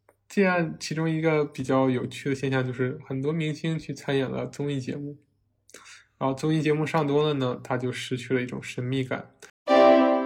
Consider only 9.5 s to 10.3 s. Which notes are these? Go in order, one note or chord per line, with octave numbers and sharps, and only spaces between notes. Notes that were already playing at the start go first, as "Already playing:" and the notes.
C4 E4 G4 D5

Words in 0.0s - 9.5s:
这样，其中一个比较有趣的现象就是，很多明星去参演了综艺节目，然后综艺节目上多了呢，他就失去了一种神秘感。